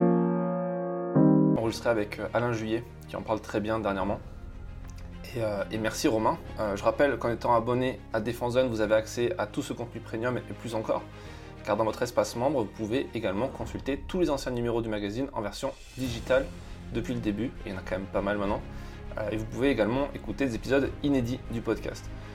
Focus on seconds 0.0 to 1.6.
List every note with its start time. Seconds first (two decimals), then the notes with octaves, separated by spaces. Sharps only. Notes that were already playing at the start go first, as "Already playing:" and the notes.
Already playing: F3 A#3 C#4
1.15 D#3 G3 C4